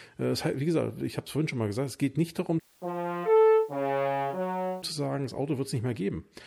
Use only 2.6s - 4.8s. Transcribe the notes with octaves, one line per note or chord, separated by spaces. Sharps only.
F3
A4
C#3
F#3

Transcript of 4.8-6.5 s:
zu sagen, das Auto wird es nicht mehr geben.